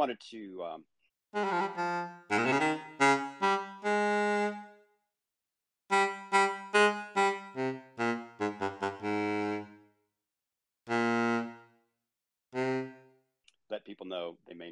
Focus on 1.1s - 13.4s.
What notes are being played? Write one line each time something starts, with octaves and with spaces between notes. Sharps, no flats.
G#3
G3
F3
G3
F3
G#2
A#2
C3
C#3
D#3
C#3
G3
G#3
G3
G3
G#3
G3
C3
A#2
G#2
G2
G2
G#2
A#2
C3